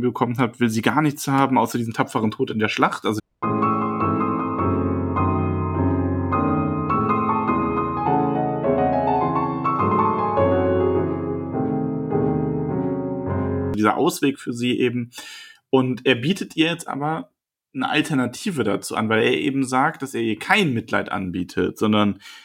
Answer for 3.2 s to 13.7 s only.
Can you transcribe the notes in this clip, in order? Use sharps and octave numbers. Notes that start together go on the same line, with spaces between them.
A2 E3 G#3 C#4 C6 D#6
C#6 E6
C6 D#6
G#2 E3 A3 C4 C#6 E6
C6 D#6
C6 D#6
F#2 C#3 E3 A3 C4 C#6 E6
F#2 D#3 A3 C6 D#6
F#2 C#3 E3 C4
E2 D#3 A3 C#4 C6 D#6
A2 G#3 C4 C#6 E6
C6 D#6
A5 C#6
E2 C#3 E3 G#3 C6 D#6
C6 D#6
G#5
C#3 E3 A3 C#4 F#5 A5
D#5 F#5
E2 C#3 G#3 C4 C#5 E5
D#5 F#5
E5 G#5
F#5 A5
C#3 E3 C4 G#5 C6
A5 C#6
C#6 E6
G#2 F#3 A3 C6 D#6
C6
A5 C#6
G#5 C6
F#2 E3 C4 A4 C#5
F#4 A4
F#4
G#4
C#3 E3 C4 G#4
C3 D#3 A3 C4
E2 C3 D#3 A3 G#4
C3 F#3 C#4
F#2 C#3 G#3 C4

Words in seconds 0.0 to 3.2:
bekommen hat, will sie gar nichts haben, außer diesen tapferen Tod in der Schlacht, also